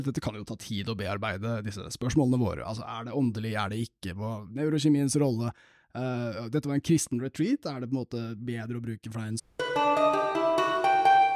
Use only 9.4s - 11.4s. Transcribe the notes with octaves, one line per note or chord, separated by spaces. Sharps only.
B4
D4
D#5
G4
E4
F#4
G5
G5